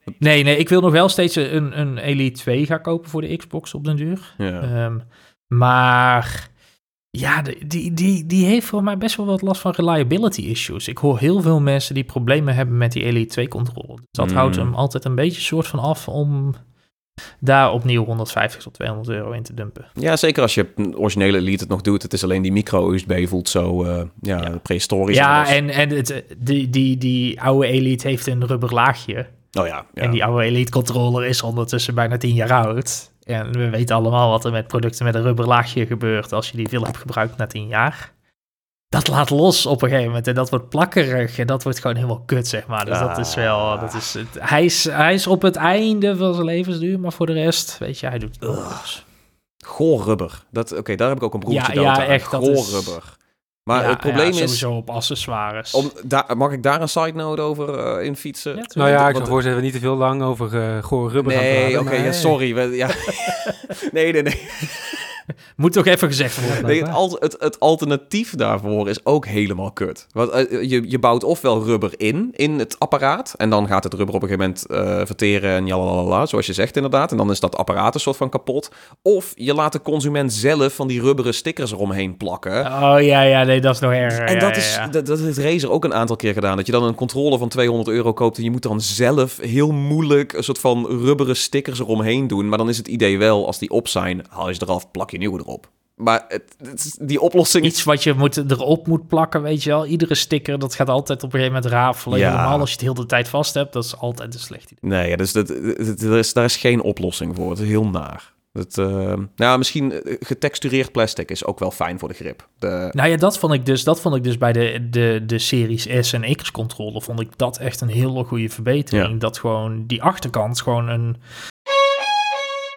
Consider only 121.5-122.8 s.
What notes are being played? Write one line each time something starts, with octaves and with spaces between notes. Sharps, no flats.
C#5
G#5
C#5